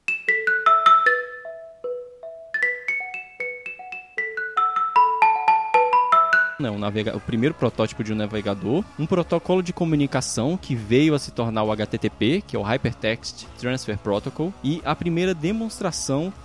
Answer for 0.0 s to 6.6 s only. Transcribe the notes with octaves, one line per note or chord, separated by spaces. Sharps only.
E7
A4 B6
F#6
E5 E6
E6
B4 A6
E5
B4
E5
A6
B4 B6
C#7
F#5
E7
B4 C#7
E7
F#5
E7
A4 B6
F#6
F#5 E6
E6
A4 B5
A5
F#5
A5
B4 A5
B5
E5 E6
F#6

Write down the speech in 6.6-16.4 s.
né, um navega o primeiro protótipo de um navegador, um protocolo de comunicação que veio a se tornar o HTTP, que é o Hypertext Transfer Protocol, e a primeira demonstração